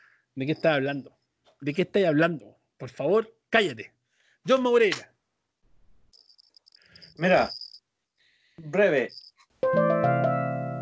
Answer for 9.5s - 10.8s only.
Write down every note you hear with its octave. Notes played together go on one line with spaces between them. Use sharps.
C5
E3 A3 D5
E5
C3 F5
E5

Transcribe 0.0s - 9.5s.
¿De qué estás hablando? ¿De qué estás hablando? Por favor, cállate. John Moreira. Mira, breve.